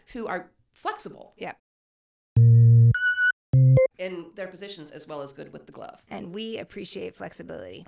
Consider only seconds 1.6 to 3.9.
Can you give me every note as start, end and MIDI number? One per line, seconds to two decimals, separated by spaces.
2.36 2.91 46
2.94 3.30 90
3.53 3.77 48
3.77 3.85 72